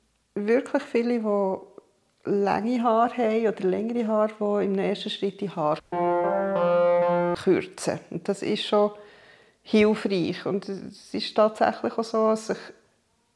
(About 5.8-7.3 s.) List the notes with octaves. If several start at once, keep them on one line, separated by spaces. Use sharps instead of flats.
F3
G3
F3
F3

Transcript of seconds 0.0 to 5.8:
wirklich viele, die lange Haare haben oder längere Haare, die im ersten Schritt die Haare